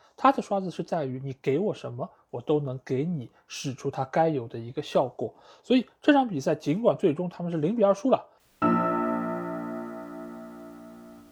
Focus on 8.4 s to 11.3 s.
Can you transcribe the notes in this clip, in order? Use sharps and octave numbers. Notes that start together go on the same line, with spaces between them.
A#1 E6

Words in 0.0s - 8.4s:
他的刷子是在于你给我什么，我都能给你使出他该有的一个效果。所以这场比赛尽管最终他们是零比二输了。